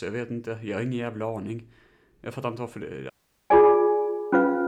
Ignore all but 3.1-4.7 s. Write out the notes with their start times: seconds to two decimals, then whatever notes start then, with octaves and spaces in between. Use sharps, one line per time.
3.50 F4 G#4 D5 G#5
4.32 C#4 F4 B4 F5